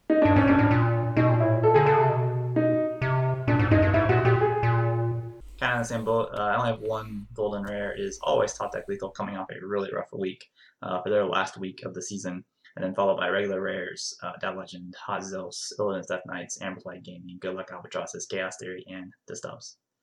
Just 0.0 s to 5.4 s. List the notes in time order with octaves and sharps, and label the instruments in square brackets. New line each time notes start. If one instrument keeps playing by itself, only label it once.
[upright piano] D#4
[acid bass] G2 [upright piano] D4
[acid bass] G#2 [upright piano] C#4
[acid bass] G#2 [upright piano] D4
[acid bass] A2
A#2
[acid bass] B2 [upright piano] D#4
[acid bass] A#2
[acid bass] A2 [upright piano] E4
[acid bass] A#2
[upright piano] A4
[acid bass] D3 [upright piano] G#4
[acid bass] C#3 [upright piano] A4
[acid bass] C3
B2
[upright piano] D#4
[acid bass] C3
[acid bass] A#2 [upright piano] D4
[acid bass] G#2
[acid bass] G2 [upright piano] D#4
[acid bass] G2
[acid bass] G#2 [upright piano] E4
[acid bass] A#2 [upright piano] F#4
[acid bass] A#2 [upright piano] G4
[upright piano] G#4
[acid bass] A#2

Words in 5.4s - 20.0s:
kind of the same boat. Uh, I only have one golden rare. Is always top deck lethal coming off a really rough week uh, for their last week of the season, and then followed by regular rares: uh, Dad Legend, Hot Zeus, Illidan's Death Knights, Amberflight Gaming, Good Luck Albatrosses, Chaos Theory, and the Stubbs.